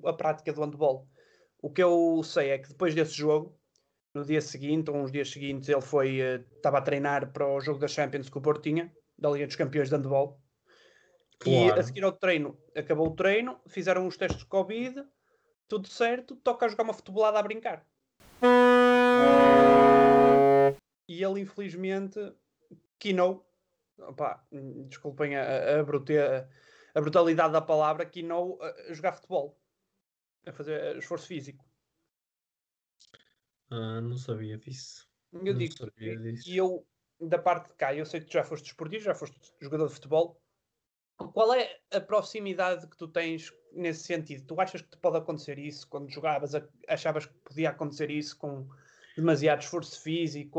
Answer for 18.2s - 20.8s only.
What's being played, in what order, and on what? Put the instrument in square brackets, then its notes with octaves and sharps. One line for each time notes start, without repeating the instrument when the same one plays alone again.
[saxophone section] B3
[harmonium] C#3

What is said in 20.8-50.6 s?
e ele infelizmente quinou, opa, desculpem a, a, a, brutalidade da palavra, quinou a jogar futebol. a fazer esforço físico. Ah, não sabia disso. Eu não digo, sabia disso. e eu, da parte de cá, eu sei que tu já foste desportivo, já foste jogador de futebol. Qual é a proximidade que tu tens nesse sentido? Tu achas que te pode acontecer isso quando jogavas? Achavas que podia acontecer isso com demasiado esforço físico